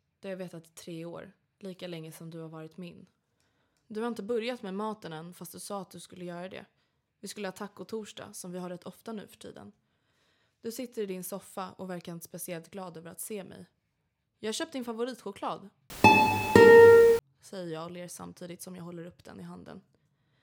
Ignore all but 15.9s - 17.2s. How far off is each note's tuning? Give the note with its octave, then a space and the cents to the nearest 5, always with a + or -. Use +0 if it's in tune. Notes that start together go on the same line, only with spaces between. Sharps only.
A5 -25
A#4 -10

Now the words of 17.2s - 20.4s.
säger jag och ler samtidigt som jag håller upp den i handen.